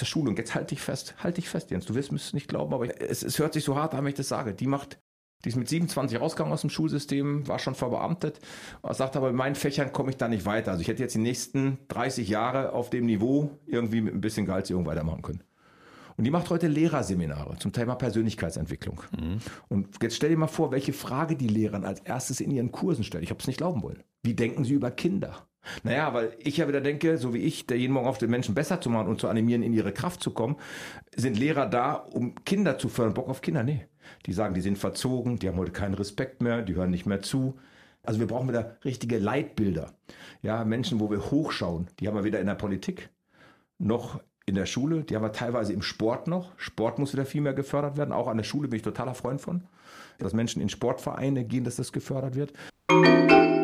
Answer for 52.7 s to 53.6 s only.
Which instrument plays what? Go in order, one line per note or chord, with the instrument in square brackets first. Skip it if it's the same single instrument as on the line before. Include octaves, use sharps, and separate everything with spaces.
[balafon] E3 D#4 F#4 A#5
C4 D4 F4 A#4 E5
D#4 F4 G4 A4 E5 G5